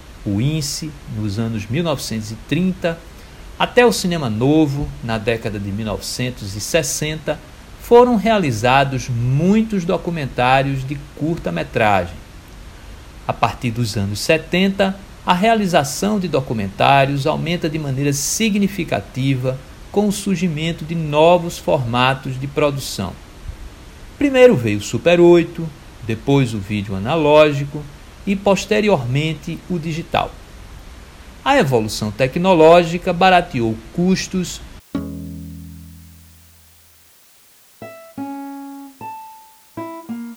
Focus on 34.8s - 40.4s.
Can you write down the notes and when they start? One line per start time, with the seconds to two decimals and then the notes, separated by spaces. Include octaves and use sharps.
34.95 E2 E3 G#3 C#4
37.82 E5
38.17 C#4
39.01 A5
39.77 E4
40.09 A#3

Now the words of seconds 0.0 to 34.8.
o INSE, nos anos 1930, até o Cinema Novo, na década de 1960, foram realizados muitos documentários de curta-metragem. A partir dos anos 70, a realização de documentários aumenta de maneira significativa com o surgimento de novos formatos de produção. Primeiro veio o Super 8, depois o vídeo analógico e posteriormente o digital. A evolução tecnológica barateou custos